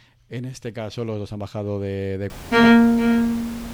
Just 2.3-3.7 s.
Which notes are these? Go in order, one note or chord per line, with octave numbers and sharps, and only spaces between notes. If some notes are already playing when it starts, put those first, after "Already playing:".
A#3
A#3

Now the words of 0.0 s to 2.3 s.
En este caso los dos han bajado de, de